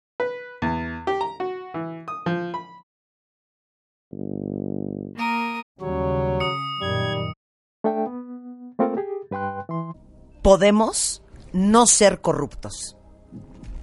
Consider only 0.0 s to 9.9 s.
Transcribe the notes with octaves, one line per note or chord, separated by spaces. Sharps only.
B4
E2
G4
A#5
F#4
E3
D#6
F3
B5
G1
A#3 A#4 D#6
D#2 C#3 F#3 G3 C#5
D#6 C#7
F#2 A#2 D#3 G3 G#6
A3 D4 A4 E5 G5
B3
A3 A#3 C4 F4 A4 A#4
G4 G#4
G2 B4 G5 C6 F#6
E3 C6